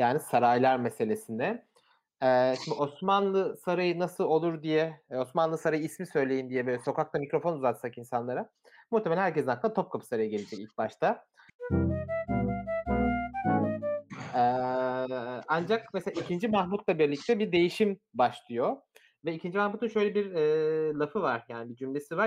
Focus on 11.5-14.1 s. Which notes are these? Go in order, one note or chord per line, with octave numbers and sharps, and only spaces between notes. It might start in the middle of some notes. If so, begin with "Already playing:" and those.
B4
F2 C3 E3 G3 A#4
D#5
E5
C2 A#2 G3 B3 F5
F5
E5
C2 B2 G#3 B3 F5
G5
G#2 E3 A3 C#4 F#5
D#5
D5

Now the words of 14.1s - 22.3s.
Ee, ancak mesela 2. Mahmut'la birlikte bir değişim başlıyor. Ve 2. Mahmut'un şöyle bir e, lafı var yani bir cümlesi var.